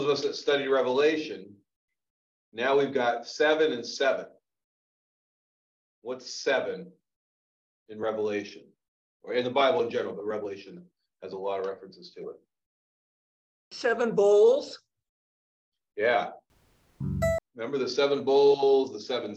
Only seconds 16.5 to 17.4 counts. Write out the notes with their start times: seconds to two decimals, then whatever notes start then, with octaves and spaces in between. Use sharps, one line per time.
17.00 C#2 F#2
17.22 E5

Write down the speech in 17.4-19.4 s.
remember the seven bowls, the seven